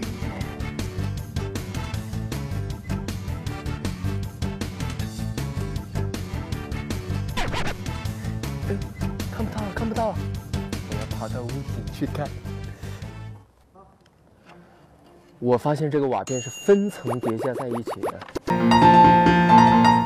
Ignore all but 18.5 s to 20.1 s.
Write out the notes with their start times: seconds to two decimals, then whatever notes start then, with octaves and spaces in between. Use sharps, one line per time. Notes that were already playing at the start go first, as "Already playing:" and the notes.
Already playing: A#2 F3 A#5
18.60 A#2
18.71 A#5
18.82 F3 A5
18.94 A5
19.04 F3
19.26 F3
19.49 A#2 A5
19.58 A#5
19.67 A#2 A5
19.85 A#5